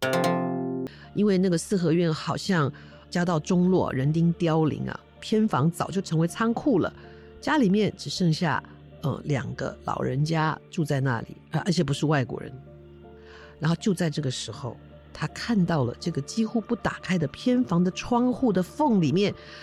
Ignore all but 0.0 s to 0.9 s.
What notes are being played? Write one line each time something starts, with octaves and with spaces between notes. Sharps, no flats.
C3
F3
F3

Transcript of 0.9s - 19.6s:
因为那个四合院好像家道中落，人丁凋零啊，偏房早就成为仓库了。家里面只剩下呃两个老人家住在那里，而且不是外国人。然后就在这个时候，他看到了这个几乎不打开的偏房的窗户的缝里面，